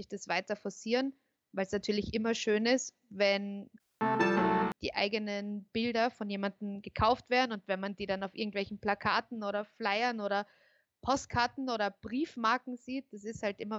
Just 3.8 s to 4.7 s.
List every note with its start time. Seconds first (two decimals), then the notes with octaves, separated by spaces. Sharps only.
4.01 C3 A3
4.19 F3 G3 A4 A5
4.37 C2 F#3 A3